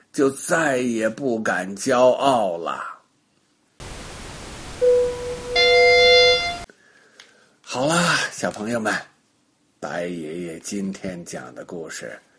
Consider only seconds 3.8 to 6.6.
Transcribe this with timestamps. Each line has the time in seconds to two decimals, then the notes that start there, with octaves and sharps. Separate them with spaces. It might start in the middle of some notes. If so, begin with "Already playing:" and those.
4.81 B4
5.56 F5